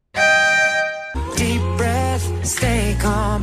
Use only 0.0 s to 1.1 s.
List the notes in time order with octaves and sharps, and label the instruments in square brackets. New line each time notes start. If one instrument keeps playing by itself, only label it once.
[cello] D#5 G5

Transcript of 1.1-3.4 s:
Deep breath, stay calm.